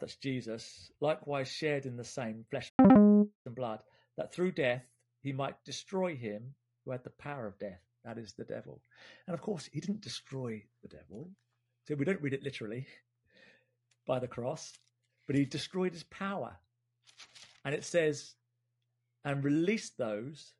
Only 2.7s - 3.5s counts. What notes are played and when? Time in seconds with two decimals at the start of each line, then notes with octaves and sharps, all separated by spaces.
2.79 C4
2.85 G3
2.90 C4
2.95 G#3